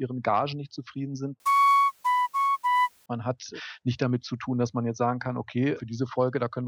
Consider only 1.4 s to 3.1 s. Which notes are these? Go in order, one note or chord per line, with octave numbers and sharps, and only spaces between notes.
C#6
B5
C#6
B5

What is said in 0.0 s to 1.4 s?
ihren Gagen nicht zufrieden sind.